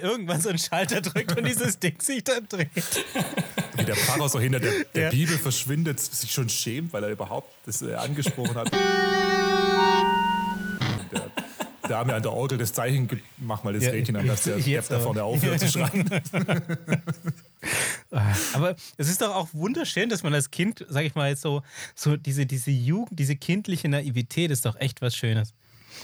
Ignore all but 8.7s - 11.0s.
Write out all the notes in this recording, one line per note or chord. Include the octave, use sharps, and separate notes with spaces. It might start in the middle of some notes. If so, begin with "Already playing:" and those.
F#3 G#3 F#4 G4 F#6
A#5
C2 G#2